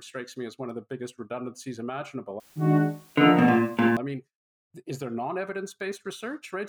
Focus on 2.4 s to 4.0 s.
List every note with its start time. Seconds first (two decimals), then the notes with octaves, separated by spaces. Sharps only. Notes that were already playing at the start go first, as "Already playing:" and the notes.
2.57 D#3 G#3 D4 F#4
3.17 D3 F3 A#3 D#4
3.39 B2
3.48 A#2
3.79 A#2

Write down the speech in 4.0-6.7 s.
I mean, is there non evidence based research, right?